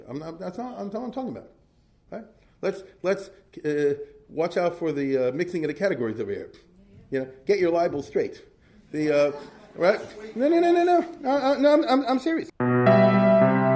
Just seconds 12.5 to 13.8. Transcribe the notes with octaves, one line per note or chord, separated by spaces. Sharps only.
B2
G3 E5
G3
C3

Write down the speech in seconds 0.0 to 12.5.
I'm not, that's not I'm, I'm talking about. Right? Let's, let's uh, watch out for the uh, mixing of the categories over here. You know, get your libel straight. The, uh, right? No, no, no, no, no. no, no I'm, I'm, I'm serious.